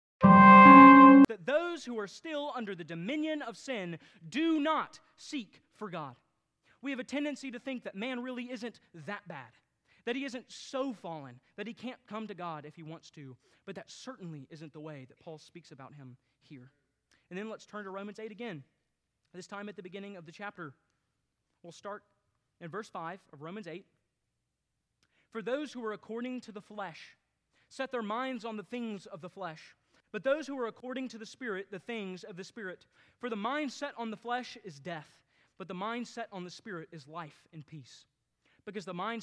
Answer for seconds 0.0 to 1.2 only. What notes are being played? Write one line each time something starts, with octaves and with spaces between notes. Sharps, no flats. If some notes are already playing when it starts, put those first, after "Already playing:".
G3 C5
C#4